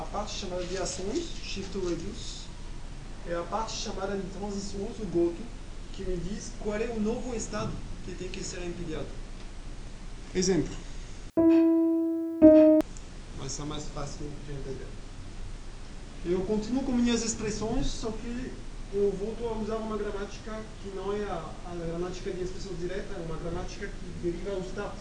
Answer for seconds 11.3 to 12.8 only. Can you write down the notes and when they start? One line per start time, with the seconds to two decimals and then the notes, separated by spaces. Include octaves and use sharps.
11.37 E4
12.42 D#4